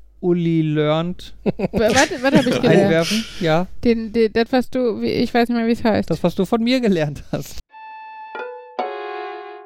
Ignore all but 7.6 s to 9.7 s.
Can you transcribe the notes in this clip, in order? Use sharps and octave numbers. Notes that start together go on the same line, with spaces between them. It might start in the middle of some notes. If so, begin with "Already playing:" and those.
A5
A#4 B4
F4 F#4 G#4 A4 C#5 F#5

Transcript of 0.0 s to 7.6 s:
Uli Learned Warte, warte, habe ich gelernt. einwerfen? Ja, Den, den, das, was du, ich weiß nicht mehr, wie es heißt. das, was du von mir gelernt hast.